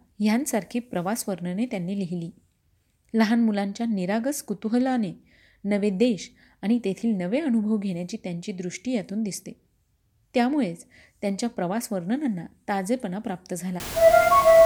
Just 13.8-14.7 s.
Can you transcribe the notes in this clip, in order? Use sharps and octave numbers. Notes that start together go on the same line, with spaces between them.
E5
F5
C#6
E5